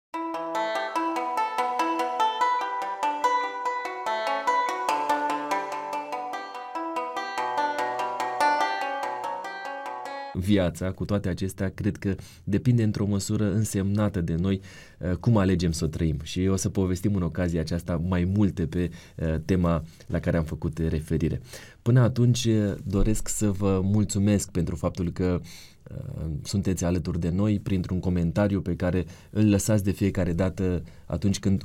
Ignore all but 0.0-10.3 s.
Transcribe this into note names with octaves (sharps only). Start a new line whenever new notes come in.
E4
E3
A3
G4
E4
B3
A4
B3
E4
B3
A4
B4
G4
G3
D4
B4
G4
B4
F#4
A3
C#4
B4
F#4
D3
D4
D3
G3
D3
D4
B3
G4
B3
E4
B3
G4
B2
D4
B2
G3
B2
D4
G4
C#4
B2
F#3
G4
C#4
B2
C#4